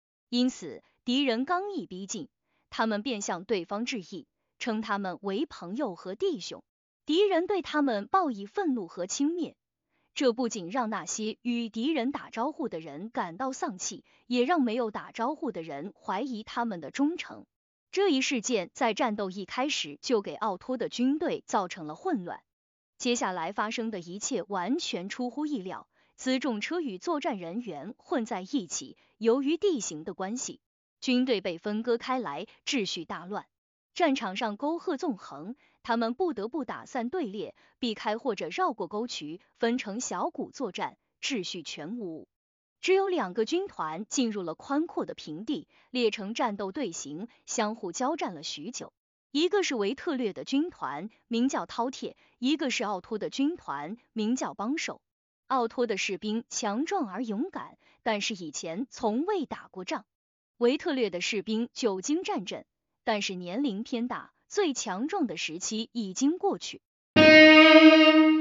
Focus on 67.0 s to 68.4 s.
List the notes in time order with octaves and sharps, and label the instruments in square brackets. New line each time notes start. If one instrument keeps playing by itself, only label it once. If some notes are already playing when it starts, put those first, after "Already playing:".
[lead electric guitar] D#4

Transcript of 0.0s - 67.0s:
因此敌人刚一逼近，他们便向对方致意，称他们为朋友和弟兄。敌人对他们报以愤怒和轻蔑。这不仅让那些与敌人打招呼的人感到丧气，也让没有打招呼的人怀疑他们的忠诚。这一事件在战斗一开始就给奥托的军队造成了混乱。接下来发生的一切完全出乎意料，辎重车与作战人员混在一起，由于地形的关系，军队被分割开来，秩序大乱。战场上沟壑纵横，他们不得不打散队列，避开或者绕过沟渠，分成小股作战，秩序全无。只有两个军团进入了宽阔的平地，列成战斗队形，相互交战了许久。一个是维特略的军团，名叫饕餮；一个是奥托的军团，名叫帮手。奥托的士兵强壮而勇敢，但是以前从未打过仗。维特略的士兵久经战阵。但是年龄偏大，最强壮的时期已经过去，